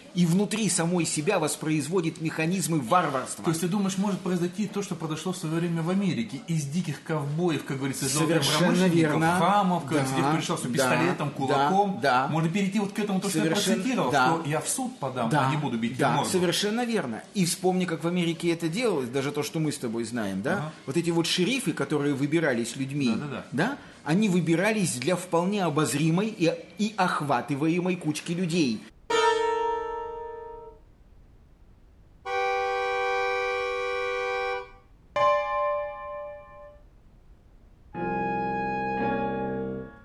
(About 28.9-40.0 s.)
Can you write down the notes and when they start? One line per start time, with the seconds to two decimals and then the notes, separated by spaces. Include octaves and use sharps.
29.10 D#4 A4 A#4
32.26 G4 B4 G5 B5 C#6
35.16 D5 G#5 C6
37.95 C2 F3 G#5
38.97 A#3 C#4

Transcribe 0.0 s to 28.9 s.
и внутри самой себя воспроизводит механизмы варварства. То есть ты думаешь, может произойти то, что произошло в свое время в Америке? Из диких ковбоев, как говорится, из Совершенно верно. хамов, как Да, говорится, тех пришел с да, пистолетом, кулаком. да, да. Можно перейти вот к этому, то, что я процитировал, да. что я в суд подам, Да, а не буду бить да, совершенно верно. И вспомни, как в Америке это делалось, даже то, что мы с тобой знаем, да? Ага. Вот эти вот шерифы, которые выбирались людьми, Да-да-да. да? Они выбирались для вполне обозримой и, и охватываемой кучки людей.